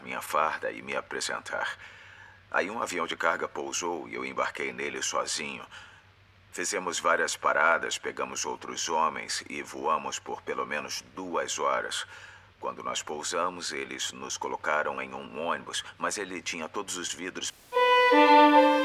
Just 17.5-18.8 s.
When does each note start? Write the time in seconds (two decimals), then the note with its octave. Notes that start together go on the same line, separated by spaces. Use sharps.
17.72 B4
18.13 D4
18.54 C5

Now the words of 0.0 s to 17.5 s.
minha farda e me apresentar. Aí um avião de carga pousou e eu embarquei nele sozinho. Fizemos várias paradas, pegamos outros homens e voamos por pelo menos duas horas. Quando nós pousamos, eles nos colocaram em um ônibus, mas ele tinha todos os vidros